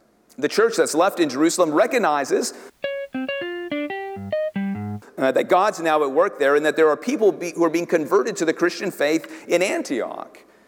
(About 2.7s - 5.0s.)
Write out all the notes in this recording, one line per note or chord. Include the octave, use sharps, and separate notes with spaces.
C#5
C4
C#5
F4
D4
G4
G2
D#5
G3
G#2